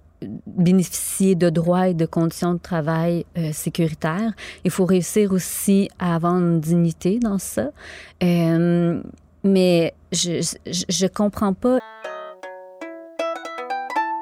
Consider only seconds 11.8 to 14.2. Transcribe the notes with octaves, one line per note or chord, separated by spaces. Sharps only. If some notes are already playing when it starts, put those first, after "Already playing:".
Already playing: A3
F#3 D#5
F#3
E4
E4 E5
F#5
E5
B3
G5
B5
E4 A5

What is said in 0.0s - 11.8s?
bénéficier de droits et de conditions de travail euh, sécuritaires. Il faut réussir aussi à avoir une dignité dans ça. Euh, mais je, je, je comprends pas.